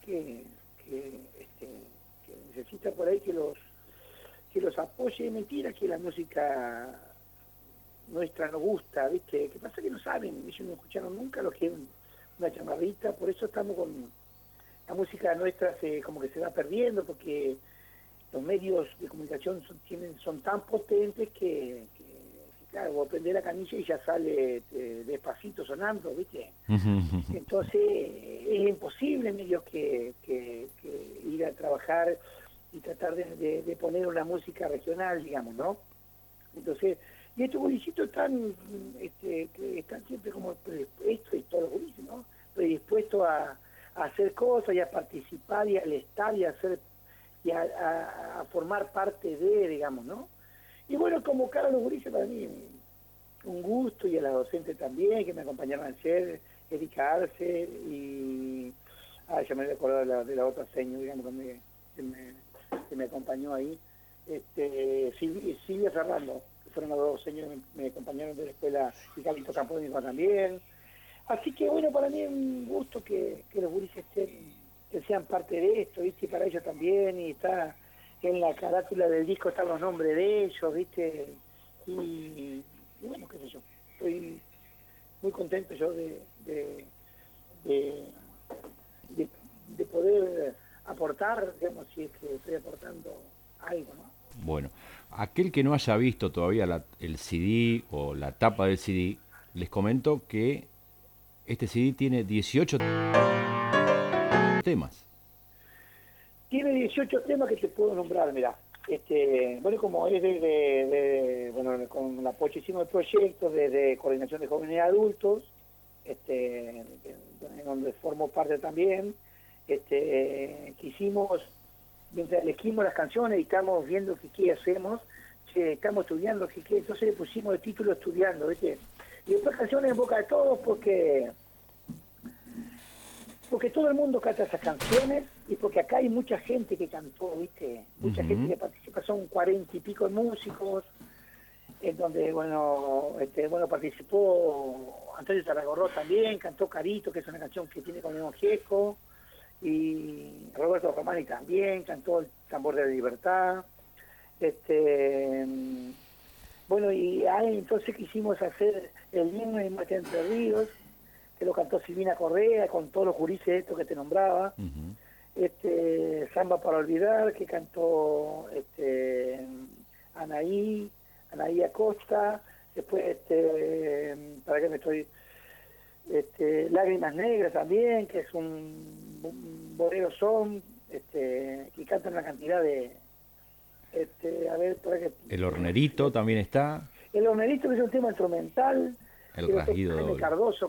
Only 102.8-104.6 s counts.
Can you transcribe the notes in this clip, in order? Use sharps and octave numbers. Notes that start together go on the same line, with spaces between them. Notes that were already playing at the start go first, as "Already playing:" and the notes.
Already playing: A2 E3 A3
A#2 G3 C5 D5
D3 G3 C#5 D#5
C5 D5
E4 F#4
B2 F#3 A3 F#4 G#4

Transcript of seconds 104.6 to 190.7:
temas. Tiene 18 temas que te puedo nombrar, mira. Este, bueno, como es de, bueno, con el apoyo hicimos el proyecto desde Coordinación de Jóvenes y Adultos, este, donde formo parte también, este, quisimos, mientras elegimos las canciones y estamos viendo qué, hacemos, estamos estudiando qué, entonces le pusimos el título estudiando, ¿viste? Y después canciones en boca de todos porque porque todo el mundo canta esas canciones y porque acá hay mucha gente que cantó, ¿viste? Mucha gente que participa, son cuarenta y pico de músicos, en donde, bueno, este, bueno, participó Antonio Tarragorro también, cantó Carito, que es una canción que tiene con el Gieco, y Roberto Romani también, cantó El Tambor de la Libertad, este... Bueno, y ahí entonces quisimos hacer el himno de Mate Entre Ríos, que lo cantó Silvina Correa con todos los jurises estos que te nombraba. este Samba para olvidar, que cantó este Anaí, Anaí Acosta, después este para qué me estoy este Lágrimas Negras también, que es un, bolero son, este, que canta una cantidad de este, a ver, para que, El hornerito también está. El hornerito que es un tema instrumental, el rasguido. Cardoso